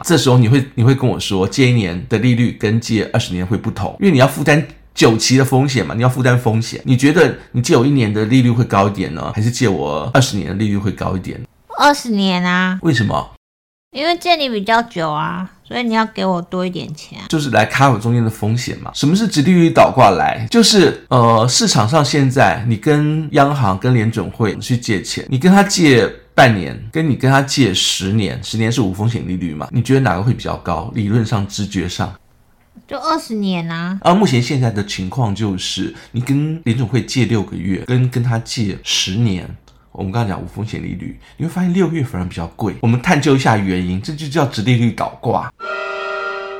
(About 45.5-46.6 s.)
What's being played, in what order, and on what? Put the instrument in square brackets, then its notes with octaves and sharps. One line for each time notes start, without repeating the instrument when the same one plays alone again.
[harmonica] G3 F6 [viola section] A#4 D#5 E5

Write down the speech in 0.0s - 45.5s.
这时候你会你会跟我说，借一年的利率跟借二十年会不同，因为你要负担。久期的风险嘛，你要负担风险。你觉得你借我一年的利率会高一点呢，还是借我二十年的利率会高一点？二十年啊？为什么？因为借你比较久啊，所以你要给我多一点钱，就是来 cover 中间的风险嘛。什么是直利率倒挂来？就是呃，市场上现在你跟央行、跟联准会去借钱，你跟他借半年，跟你跟他借十年，十年是无风险利率嘛？你觉得哪个会比较高？理论上、直觉上？就二十年啊！而目前现在的情况就是，你跟联总会借六个月，跟跟他借十年，我们刚刚讲无风险利率，你会发现六月反而比较贵。我们探究一下原因，这就叫直利率倒挂。